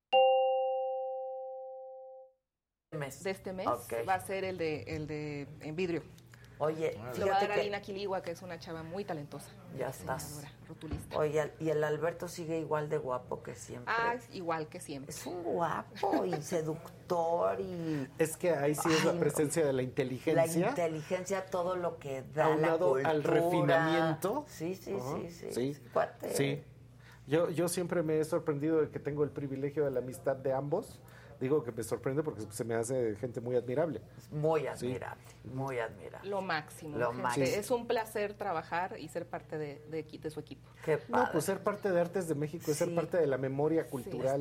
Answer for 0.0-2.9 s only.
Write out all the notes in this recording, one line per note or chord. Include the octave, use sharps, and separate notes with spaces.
C5 G5 F7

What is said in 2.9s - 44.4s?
mes. de este mes Ok. va a ser el de el de en vidrio. Oye, Lo va a fíjate dar que- Alina Quiligua, que es una chava muy talentosa. Ya estás. Rotulista. Oye, y el Alberto sigue igual de guapo que siempre. Ah, igual que siempre. Es un guapo y seductor y Es que ahí sí es la Ay, presencia de la la inteligencia. inteligencia, todo lo que da la aunado al refinamiento. Sí, sí, Ajá, sí, sí. sí. sí, cuate. Sí. Yo, yo siempre me he sorprendido de que tengo el privilegio de la amistad de ambos. Digo que me sorprende porque se me hace gente muy admirable. Muy Sí. admirable, muy admirable. Lo máximo. Lo máximo. Es un placer trabajar y ser parte de, de, su equipo. Qué padre. No, pues ser parte de Artes de México es ser parte de la memoria cultural